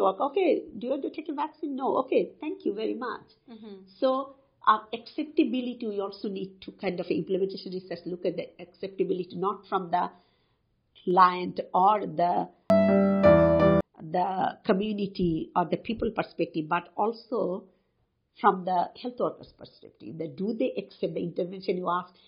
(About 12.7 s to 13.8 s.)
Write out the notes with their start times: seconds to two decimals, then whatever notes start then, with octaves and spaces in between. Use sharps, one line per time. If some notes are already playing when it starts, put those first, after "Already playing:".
Already playing: G2 E5
12.88 G3
13.23 E2 D5
13.60 E3 G3 D5